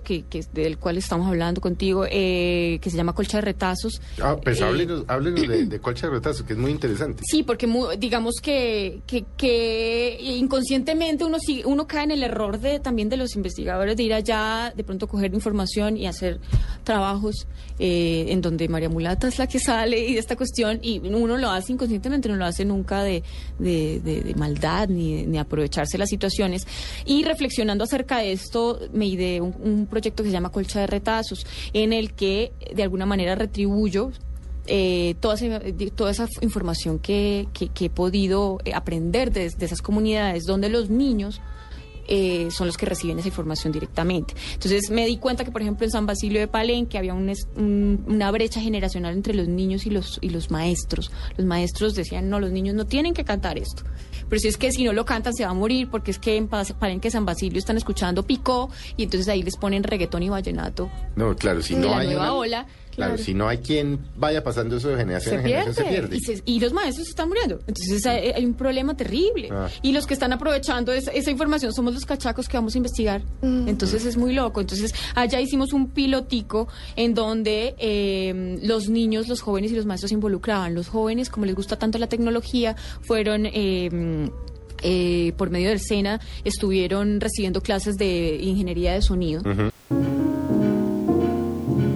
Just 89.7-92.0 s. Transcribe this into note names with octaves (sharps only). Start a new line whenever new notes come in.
F#1 F2 C#3 C#4
D#4
C#2 B2 G#3 D#4
F2 D#3 A#3 F4
F1 F2 C#3 F3 G#3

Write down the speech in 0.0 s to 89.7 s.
que, que del cual estamos hablando contigo, eh, que se llama Colcha de Retazos. Ah, pues Eh, háblenos, háblenos de, de Colcha de Retazo, que es muy interesante. Sí, porque mu- digamos que, que, que inconscientemente uno sigue- uno cae en el error de también de los investigadores de ir allá, de pronto coger información y hacer trabajos eh, en donde María Mulata es la que sale y de esta cuestión y uno lo hace inconscientemente, no lo hace nunca de, de, maldad ni, aprovecharse las situaciones. Y reflexionando acerca de esto, me ideé un, proyecto que se llama Colcha de Retazos, en el que de alguna manera retribuyo eh, toda, esa, toda esa información que, he podido eh, aprender de, de esas comunidades donde los niños eh, son los que reciben esa información directamente. Entonces me di cuenta que, por ejemplo, en San Basilio de Palenque había un una brecha generacional entre los niños y los, y los maestros. Los maestros decían, no, los niños no tienen que cantar esto. Pero si es que si no lo cantan se va a morir, porque es que en Pa- Palenque, San Basilio están escuchando picó y entonces ahí les ponen reggaetón y vallenato No, claro, si no la hay nueva una- ola. Claro, Claro. si no hay quien vaya pasando eso de generación se en generación, se pierde. Y, se- y los maestros están muriendo. Entonces hay, hay un problema terrible. Ah. Y los que están aprovechando esa, esa información somos los cachacos que vamos a investigar. Entonces es muy loco. Entonces allá hicimos un pilotico en donde eh, los niños, los jóvenes y los maestros se involucraban. Los jóvenes, como les gusta tanto la tecnología, fueron... eh, eh, por medio del SENA estuvieron recibiendo clases de ingeniería de sonido.